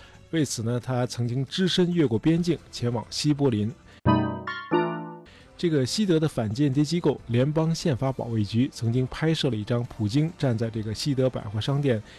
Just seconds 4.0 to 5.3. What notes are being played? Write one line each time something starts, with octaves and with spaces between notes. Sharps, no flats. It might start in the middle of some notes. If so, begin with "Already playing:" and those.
F#2 B2 G3 A3 D#4 B5
C6 C#6 F6 A6 A#6
E3 A3 D4 F4 A#5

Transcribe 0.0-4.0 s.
为此呢，他曾经只身越过边境，前往西柏林。